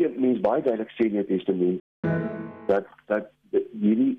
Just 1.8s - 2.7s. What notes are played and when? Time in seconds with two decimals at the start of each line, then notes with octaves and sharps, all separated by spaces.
2.04 E3 G#3
2.14 A3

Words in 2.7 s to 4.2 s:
dat dat hierdie